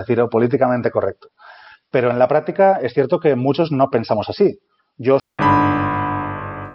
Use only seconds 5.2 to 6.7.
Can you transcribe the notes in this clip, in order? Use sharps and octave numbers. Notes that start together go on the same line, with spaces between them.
G1 G#2 D4 B5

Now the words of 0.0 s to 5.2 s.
decirlo, políticamente correcto. Pero en la práctica es cierto que muchos no pensamos así. Yo